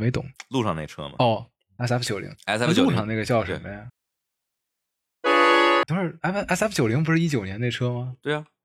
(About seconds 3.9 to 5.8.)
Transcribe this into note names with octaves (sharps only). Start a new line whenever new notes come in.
D4 F4 G#4 B4 C#5